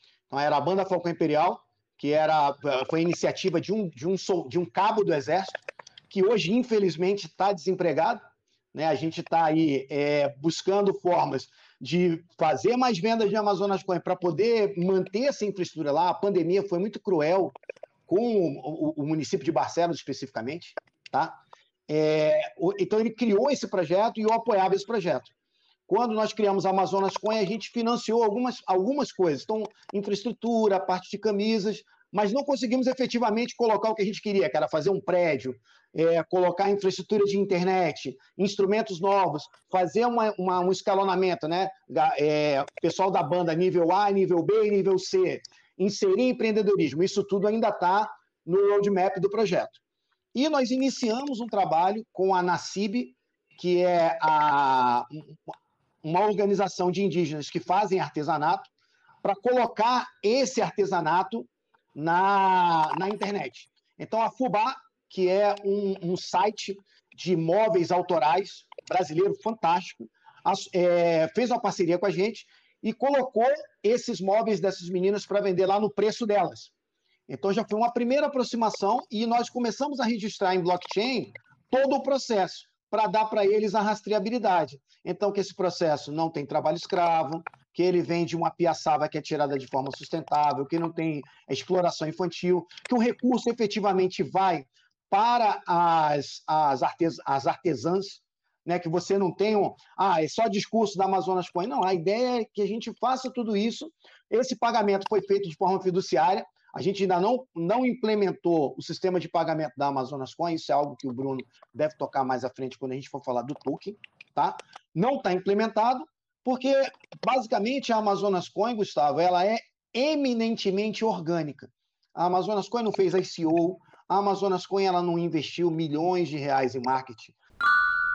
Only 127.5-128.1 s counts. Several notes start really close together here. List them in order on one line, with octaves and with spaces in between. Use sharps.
F6 D6 F#6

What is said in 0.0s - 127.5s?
Então, era a Banda Falcão Imperial, que era, foi a iniciativa de um, de, um, de um cabo do Exército, que hoje, infelizmente, está desempregado. Né? A gente está aí é, buscando formas de fazer mais vendas de Amazonas Coin para poder manter essa infraestrutura lá. A pandemia foi muito cruel com o, o município de Barcelos especificamente, tá? É, então ele criou esse projeto e eu apoiava esse projeto. Quando nós criamos a Amazonas Coin, a gente financiou algumas, algumas coisas. Então, infraestrutura, parte de camisas, mas não conseguimos efetivamente colocar o que a gente queria, que era fazer um prédio, é, colocar infraestrutura de internet, instrumentos novos, fazer uma, uma, um escalonamento, né? É, pessoal da banda nível A, nível B e nível C, inserir empreendedorismo. Isso tudo ainda está no roadmap do projeto. E nós iniciamos um trabalho com a NACIB, que é a, uma organização de indígenas que fazem artesanato, para colocar esse artesanato na, na internet. Então, a Fubá, que é um, um site de móveis autorais brasileiro fantástico, é, fez uma parceria com a gente e colocou esses móveis dessas meninas para vender lá no preço delas. Então já foi uma primeira aproximação e nós começamos a registrar em blockchain todo o processo para dar para eles a rastreabilidade. Então que esse processo não tem trabalho escravo, que ele vem de uma piaçava que é tirada de forma sustentável, que não tem exploração infantil, que o recurso efetivamente vai para as, as, artes, as artesãs, né, que você não tem um, ah, é só discurso da Amazonas Coin. Não, a ideia é que a gente faça tudo isso. Esse pagamento foi feito de forma fiduciária. A gente ainda não, não implementou o sistema de pagamento da Amazonas Coin, isso é algo que o Bruno deve tocar mais à frente quando a gente for falar do token, tá? Não está implementado, porque, basicamente, a Amazonas Coin, Gustavo, ela é eminentemente orgânica. A Amazonas Coin não fez ICO, a Amazonas Coin ela não investiu milhões de reais em marketing.